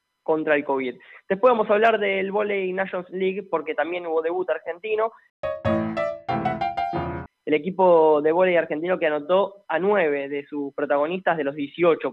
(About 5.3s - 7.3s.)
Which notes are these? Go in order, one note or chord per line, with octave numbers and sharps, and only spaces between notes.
C#5 D#5
A1 A2 E3 C#5 D#5
D5 E5
C#2 C3 E3 A3 F5 G5
E5 F#5
F5 G5
F5 G5
E1 E2 C#3 F3